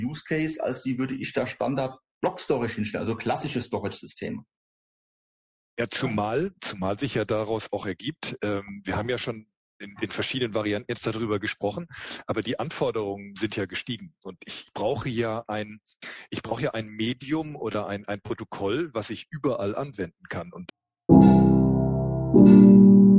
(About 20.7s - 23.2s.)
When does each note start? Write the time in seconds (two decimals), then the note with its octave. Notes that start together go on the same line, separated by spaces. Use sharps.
21.09 C2 C3 E3
22.34 A#2 G3 D4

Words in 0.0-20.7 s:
Use Case, als die würde ich da Standard Block Storage hinstellen, also klassische Storage-Systeme. Ja, zumal, zumal sich ja daraus auch ergibt, ähm, wir haben ja schon in, in verschiedenen Varianten jetzt darüber gesprochen, aber die Anforderungen sind ja gestiegen und ich brauche ja ein, ich brauche ja ein Medium oder ein, ein Protokoll, was ich überall anwenden kann und